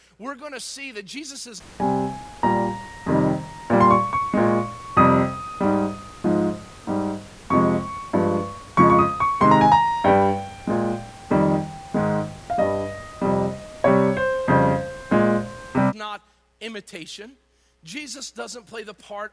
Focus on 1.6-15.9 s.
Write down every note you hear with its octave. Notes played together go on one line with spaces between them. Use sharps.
C3 G3 G#5
A#2 G3 A#5
F2 C3 D#3 G3
A#2 G3
C6
C#6
C#6
A#2 G#3
F2 C3 G3 D#6
G#2 G3
G#2 F3 G#3
G#2 G3
F2 C3 F3 G#3 C#6
G2 F3 G#3
F2 C#3 F3 G#3 C#6
C#6
D#6
C#6
C3 D#3 G#3 C6
A#5
G#5
A#5
G2 G3 G5
A#2 G#3
F2 D#3 G3
G#2 D#3 G#3
F5
G2 G3 D#5
F2 C3 G3
C3 G3 C#5
C5
F2 C#3 G3 C5
A#2 G#3
C3 G3